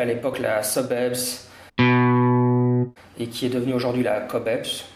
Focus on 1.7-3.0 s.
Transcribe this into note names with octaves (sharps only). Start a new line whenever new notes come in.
B2